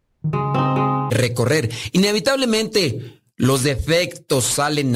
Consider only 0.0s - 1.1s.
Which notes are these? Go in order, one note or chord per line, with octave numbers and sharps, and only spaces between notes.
D#3
C#3 G#3
C4 D#4
G#3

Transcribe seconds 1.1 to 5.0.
recorrer. Inevitablemente, los defectos salen